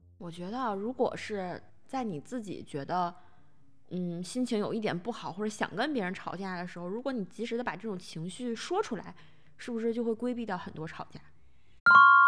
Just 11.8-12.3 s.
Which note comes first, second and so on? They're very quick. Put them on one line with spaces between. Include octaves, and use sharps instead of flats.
F6 C6 C#6